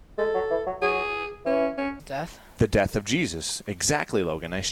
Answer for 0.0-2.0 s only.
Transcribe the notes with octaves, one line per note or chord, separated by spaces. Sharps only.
G#3 A4
F#3
E3
F#3
F#3 G#4
E3 C#4
C#4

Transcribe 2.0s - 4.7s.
death. The death of Jesus. Exactly, Logan. Nice